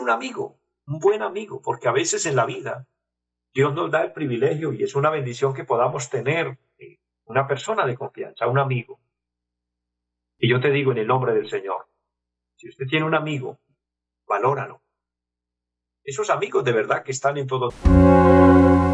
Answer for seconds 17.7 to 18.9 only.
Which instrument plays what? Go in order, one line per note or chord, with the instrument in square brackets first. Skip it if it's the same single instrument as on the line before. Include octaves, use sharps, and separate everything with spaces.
[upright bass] F2 [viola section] C#4 F#4 C5